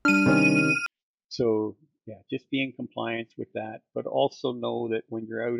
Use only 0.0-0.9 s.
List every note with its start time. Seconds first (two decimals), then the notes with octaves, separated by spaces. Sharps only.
0.05 G3 D4 F6 D#7
0.26 C3 D#3 C#4